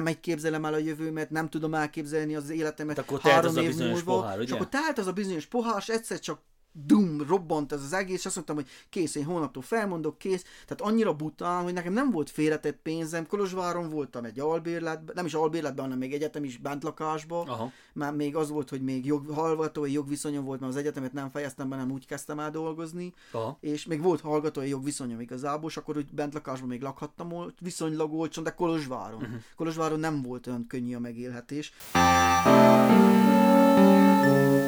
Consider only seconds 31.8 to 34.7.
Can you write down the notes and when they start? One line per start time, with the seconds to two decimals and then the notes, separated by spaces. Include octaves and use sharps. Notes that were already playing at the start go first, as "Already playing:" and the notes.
31.95 F2 G5 A5 D6
32.45 C3 A3 C4 D4 E4 D#5
32.89 G3 A#3 A4
33.26 C#4
33.77 G3
34.23 C#3 A6